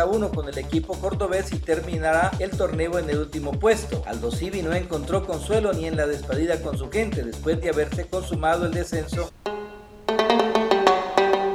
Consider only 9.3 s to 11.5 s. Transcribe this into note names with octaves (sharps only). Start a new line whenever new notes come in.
G#3
A3
A3
A#3
A3
A3
G3
F#3
G3
G3